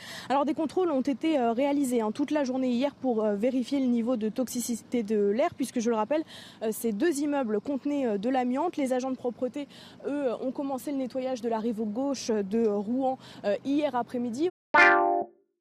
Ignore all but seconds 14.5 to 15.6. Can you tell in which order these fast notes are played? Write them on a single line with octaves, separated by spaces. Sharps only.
D4 F4 G4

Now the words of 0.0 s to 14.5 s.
alors des contrôles ont été euh, réalisés hein, toute la journée hier pour euh, vérifier le niveau de toxicité de l'air, puisque je le rappelle, euh, ces deux immeubles contenaient de l'amiante. Les agents de propreté, eux, ont commencé le nettoyage de la rive gauche de Rouen hier après-midi.